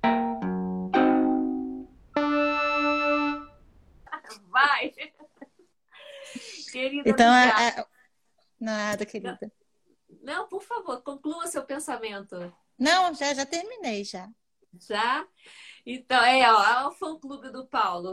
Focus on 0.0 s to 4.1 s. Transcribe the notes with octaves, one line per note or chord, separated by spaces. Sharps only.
A#3 E5 G5 A#5
F#2
C4 D#4 F#4 F#5 G5
D4 E6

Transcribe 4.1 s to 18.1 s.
Vai! Querida, então, é, é... nada, querida. Não, por favor, conclua seu pensamento. Não, já, já terminei já. Já? Então, é, ó, é o fã-clube do Paulo.